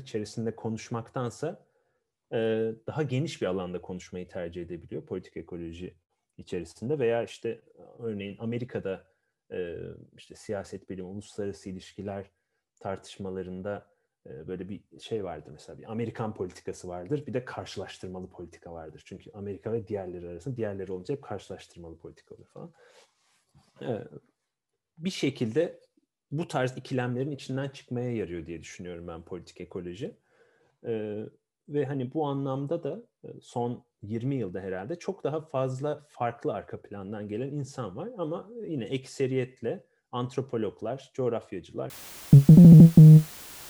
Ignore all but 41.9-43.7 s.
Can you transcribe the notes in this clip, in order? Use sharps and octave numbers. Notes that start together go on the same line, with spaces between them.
C#3
D#3
F3
E3
D#3
E3
D#3